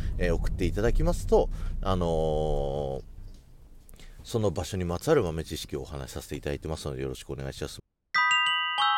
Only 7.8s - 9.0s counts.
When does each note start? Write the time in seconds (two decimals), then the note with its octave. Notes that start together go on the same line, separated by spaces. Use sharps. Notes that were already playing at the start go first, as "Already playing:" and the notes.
8.15 B5 D#6 G6 B6
8.31 F7
8.46 F#7
8.78 G#5 C#6 E6 G6 G7